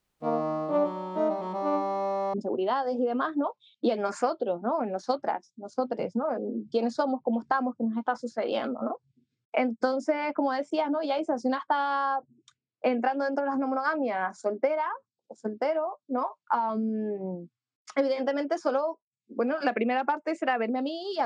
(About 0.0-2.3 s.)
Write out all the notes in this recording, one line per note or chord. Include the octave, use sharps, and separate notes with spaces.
D#3 A#3
F#3 D4
G3
F#3
A3 D#4
G3
F#3
G3
D4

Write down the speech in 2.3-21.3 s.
inseguridades y demás, ¿no? Y en nosotros, ¿no? En nosotras, nosotros, ¿no? En quiénes somos, cómo estamos, qué nos está sucediendo, ¿no? Entonces, como decía, ¿no? Ya si una está entrando dentro de las no monogamias soltera, soltero, ¿no? evidentemente solo, bueno, la primera parte será verme a mí y a